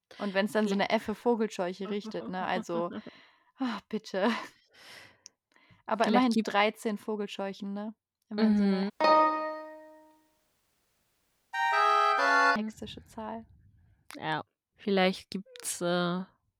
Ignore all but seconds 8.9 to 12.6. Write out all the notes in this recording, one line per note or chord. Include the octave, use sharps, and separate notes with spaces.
D#4 D#5
G5 A#5
G#4 E5 G5
C#4 B4 F5 A5